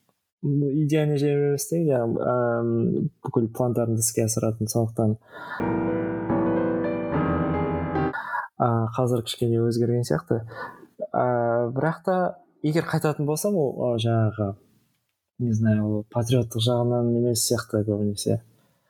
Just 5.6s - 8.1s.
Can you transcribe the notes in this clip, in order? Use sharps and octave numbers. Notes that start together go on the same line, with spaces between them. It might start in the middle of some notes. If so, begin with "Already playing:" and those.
Already playing: B1 A2 E3 G3 B3 A#4
B4
B1 A2 E3 G3 B3 C#5
B4
C5
D5
F1 E2 C3 D#3 G3 D5
G#4
C3 D#3 G4